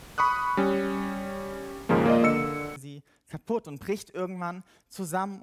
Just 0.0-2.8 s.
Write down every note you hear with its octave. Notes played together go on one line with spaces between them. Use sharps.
B5 C#6 D#6 F#6
G3 C#4
D#2 G#2 C#3 F3 A#3
A#3 F4 D5 D#5
D3 E6 C#7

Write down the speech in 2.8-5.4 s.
sie kaputt und bricht irgendwann zusammen